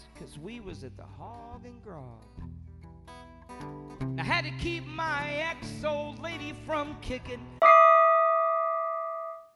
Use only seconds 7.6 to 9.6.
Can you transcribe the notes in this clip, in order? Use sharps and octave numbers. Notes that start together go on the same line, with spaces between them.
E5 D6 D#6 C7